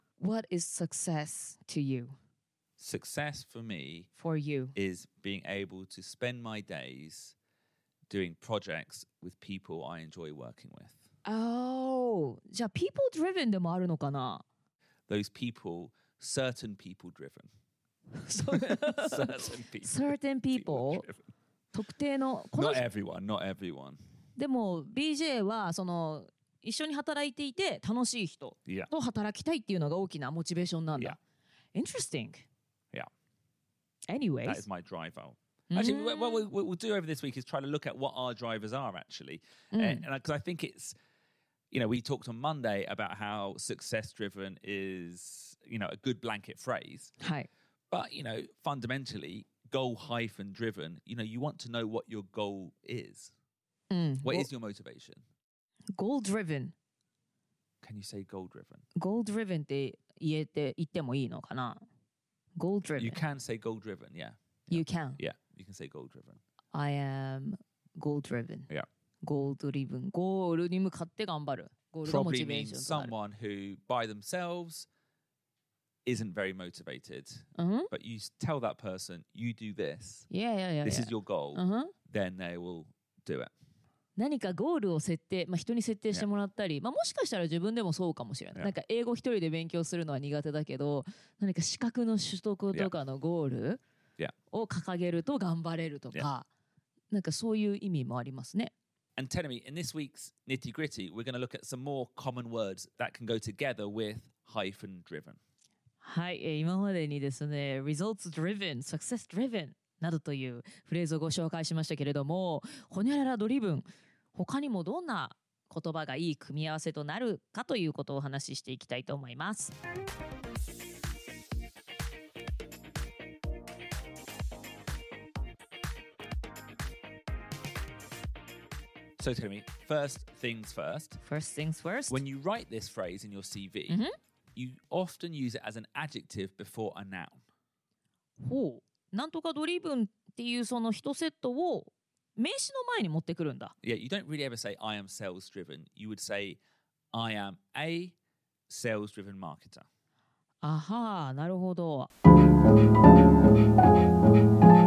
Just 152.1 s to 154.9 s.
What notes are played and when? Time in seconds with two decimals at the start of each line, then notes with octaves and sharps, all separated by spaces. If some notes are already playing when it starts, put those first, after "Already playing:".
152.24 D2 D3 F3 G#3 B5
152.64 A2 G#3
152.94 B5
153.03 D2 C#3 F3 G#3 A5
153.43 A2 G#3
153.78 F#5
153.83 F2 F3 G#3 G#5
154.23 A2 G#3
154.62 F3 G#3 G#5
154.69 A5